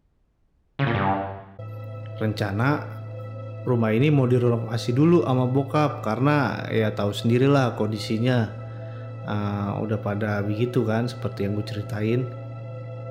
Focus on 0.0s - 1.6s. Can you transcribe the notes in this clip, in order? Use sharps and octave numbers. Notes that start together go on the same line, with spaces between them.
C#3
A#2
G2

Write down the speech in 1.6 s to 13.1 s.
Rencana rumah ini mau direnovasi dulu sama bokap karena ya tahu sendirilah kondisinya uh, udah pada begitu kan seperti yang gue ceritain.